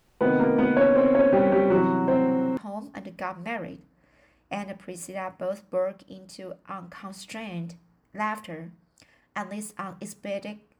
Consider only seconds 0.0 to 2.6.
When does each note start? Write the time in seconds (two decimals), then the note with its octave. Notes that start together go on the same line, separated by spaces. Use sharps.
0.21 C3 D#3 B3 B4
0.39 A#3 A#4
0.58 B3 B4
0.77 C#4 C#5
0.95 C4 C5
1.15 C#4 C#5
1.33 G3 G4
1.52 G3 G4
1.70 C3 E3 F#3 F#4
2.08 C4 C5